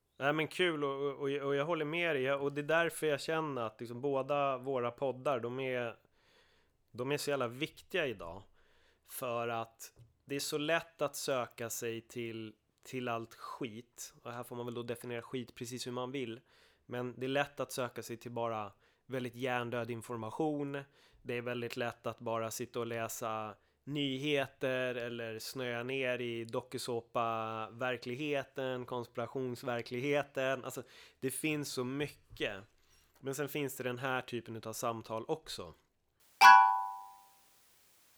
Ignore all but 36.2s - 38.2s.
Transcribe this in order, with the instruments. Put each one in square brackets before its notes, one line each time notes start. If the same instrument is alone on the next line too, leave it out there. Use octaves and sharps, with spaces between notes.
[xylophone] G5 A5 B5 C#6 F#6 G#6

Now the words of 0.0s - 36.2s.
Nej men kul och, och, och, jag håller med dig och det är därför jag känner att liksom båda våra poddar de är De är så jävla viktiga idag För att det är så lätt att söka sig till till allt skit och här får man väl då definiera skit precis hur man vill men det är lätt att söka sig till bara väldigt hjärndöd information det är väldigt lätt att bara sitta och läsa nyheter eller snöa ner i dokusåpa-verkligheten, konspirationsverkligheten. Alltså, det finns så mycket. Men sen finns det den här typen av samtal också.